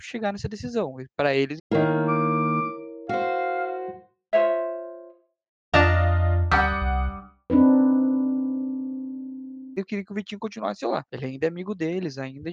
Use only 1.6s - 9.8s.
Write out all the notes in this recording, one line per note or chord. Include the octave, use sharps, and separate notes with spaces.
D#3 A#3 E4 A#4 C#5
D6
F#4 C5 F5
F4 C5 C#5 E5
F2 D4 F4 D5 D#5 A5 A#5
D2 G3 F#5 D6 D#6
C2
C4 D4 D#4 B4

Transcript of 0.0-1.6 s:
chegar nessa decisão. Para eles,